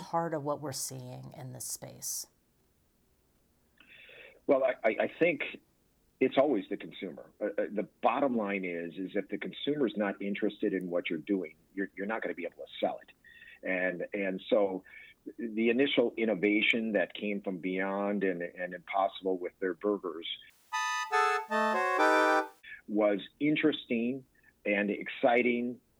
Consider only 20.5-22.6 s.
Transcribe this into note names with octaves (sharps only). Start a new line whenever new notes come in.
A5 B5 D#6
G#4 A4 F#5 G#5 A5 E6
A3 D#5 A5
F#4 C5 C#5
D#4 G4 A4 B4 G5 D6